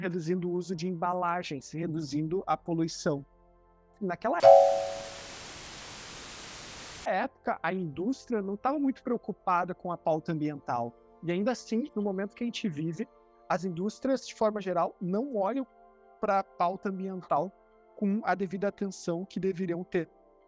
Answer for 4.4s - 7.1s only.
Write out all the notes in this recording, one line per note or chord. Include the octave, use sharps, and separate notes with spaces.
C#5 E5 F#5 G5